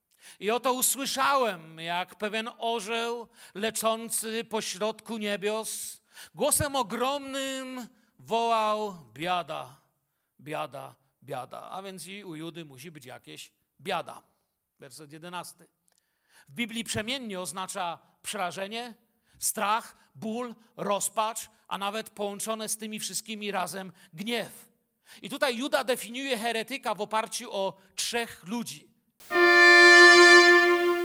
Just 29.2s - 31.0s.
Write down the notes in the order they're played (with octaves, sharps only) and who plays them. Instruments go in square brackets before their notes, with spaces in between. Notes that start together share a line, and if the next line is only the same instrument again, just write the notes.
[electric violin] F4 [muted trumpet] D5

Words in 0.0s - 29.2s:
I oto usłyszałem, jak pewien orzeł leczący pośrodku niebios, głosem ogromnym wołał: Biada, biada, biada. A więc i u Judy musi być jakieś biada. Werset jedenasty. W Biblii przemiennie oznacza przerażenie, strach, ból, rozpacz, a nawet połączone z tymi wszystkimi razem gniew. I tutaj Juda definiuje heretyka w oparciu o trzech ludzi.